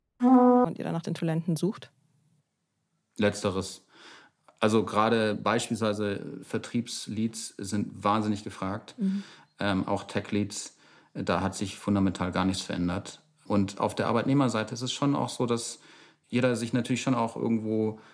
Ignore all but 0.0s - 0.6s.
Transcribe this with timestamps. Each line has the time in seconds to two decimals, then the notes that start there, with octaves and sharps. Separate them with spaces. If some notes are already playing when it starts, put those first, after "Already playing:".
0.20 B3
0.27 C4
0.34 B3